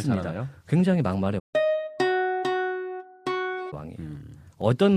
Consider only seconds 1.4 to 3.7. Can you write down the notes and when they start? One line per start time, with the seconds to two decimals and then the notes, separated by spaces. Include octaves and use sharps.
1.55 D#5
2.00 F#4
2.45 F#4
3.27 F#4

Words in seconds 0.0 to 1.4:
싶습니다. 잘하나요? 굉장히 막말의